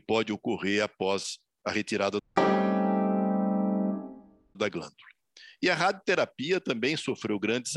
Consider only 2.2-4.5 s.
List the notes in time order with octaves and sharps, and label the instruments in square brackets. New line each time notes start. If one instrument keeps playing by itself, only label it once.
[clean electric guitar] G3 A3 C4 C#4 D#4 G4